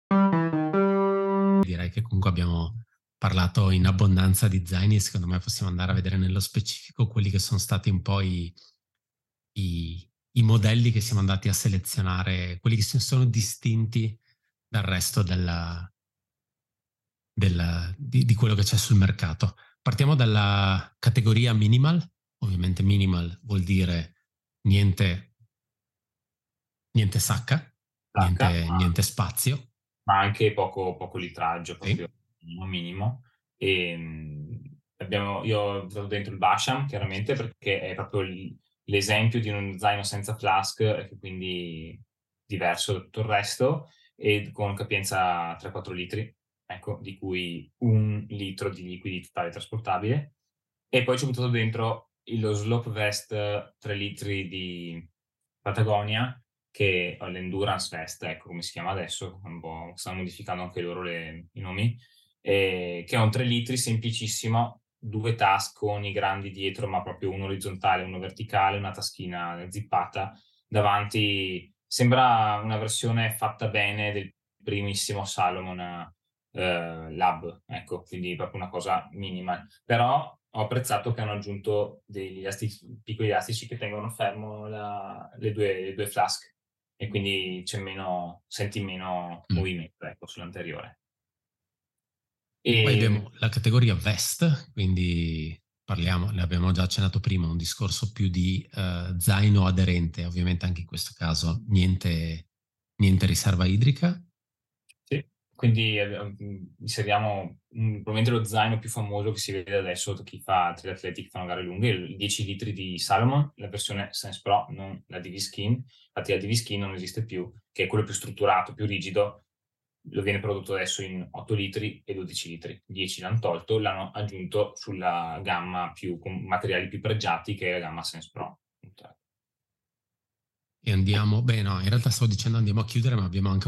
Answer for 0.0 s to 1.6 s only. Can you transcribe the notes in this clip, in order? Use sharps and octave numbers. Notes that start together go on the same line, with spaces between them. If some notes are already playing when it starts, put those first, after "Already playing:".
G3
E3
D#3
G3